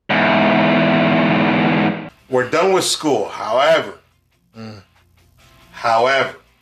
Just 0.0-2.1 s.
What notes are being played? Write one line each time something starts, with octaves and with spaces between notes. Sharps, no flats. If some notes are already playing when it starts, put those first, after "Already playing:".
E2 G#2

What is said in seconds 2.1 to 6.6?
We're done with school. However, Mm. however,